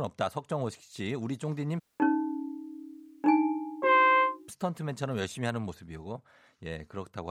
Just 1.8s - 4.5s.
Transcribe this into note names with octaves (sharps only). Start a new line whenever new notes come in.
C#4 D#4
D4 D#4 G#5
F#4 C5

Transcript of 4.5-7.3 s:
스턴트맨처럼 열심히 하는 모습이고 예 그렇다고